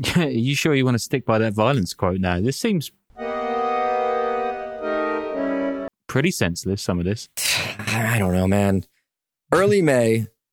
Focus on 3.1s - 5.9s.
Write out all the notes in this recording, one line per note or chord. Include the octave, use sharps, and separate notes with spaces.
A#3 B3 G4 D#5 F#5
A3 D#4 G4 A#4 D#5
G3 C#4 E4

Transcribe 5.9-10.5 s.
pretty senseless, some of this. I don't know, man. Early May,